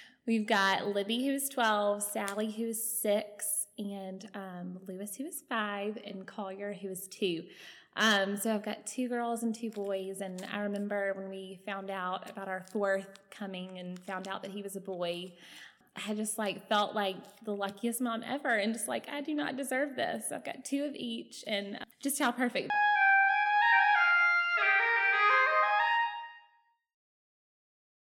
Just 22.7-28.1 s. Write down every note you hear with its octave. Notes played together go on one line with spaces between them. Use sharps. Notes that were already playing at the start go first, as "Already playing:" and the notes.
Already playing: G#5
G5
G#5
G#5
A#5
G5
G#5
F5
G#4
G4
A#4
G4
G#4
C5
D#5
G#5
A#5